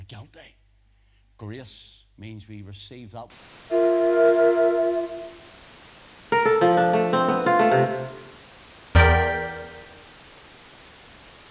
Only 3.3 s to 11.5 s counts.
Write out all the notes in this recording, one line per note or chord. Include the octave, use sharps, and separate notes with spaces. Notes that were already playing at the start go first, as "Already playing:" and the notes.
F4 A#4 E5
A#4
A4
F3
D4
A3
C4
B3
F4
A3
C3
E2 A#4 D5 G5 G6 B6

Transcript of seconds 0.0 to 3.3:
guilty. Grace means we receive that